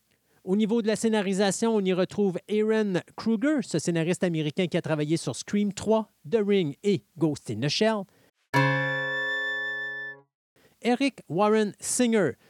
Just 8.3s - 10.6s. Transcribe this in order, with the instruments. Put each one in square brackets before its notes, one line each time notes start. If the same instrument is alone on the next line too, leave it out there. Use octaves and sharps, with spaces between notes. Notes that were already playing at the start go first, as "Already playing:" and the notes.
[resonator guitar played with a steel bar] C#3 C5 [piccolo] A6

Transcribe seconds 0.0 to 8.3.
Au niveau de la scénarisation, on y retrouve Aaron Kruger, ce scénariste américain qui a travaillé sur Scream 3, The Ring et Ghost in the Shell.